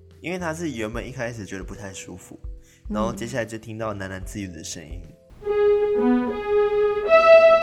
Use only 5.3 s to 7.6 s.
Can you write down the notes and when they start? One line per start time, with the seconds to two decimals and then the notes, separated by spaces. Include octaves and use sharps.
5.47 G#4
5.99 B3
6.32 G#4
7.08 E5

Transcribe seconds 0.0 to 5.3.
因为他是原本一开始觉得不太舒服，然后接下来就听到喃喃自语的声音，嗯、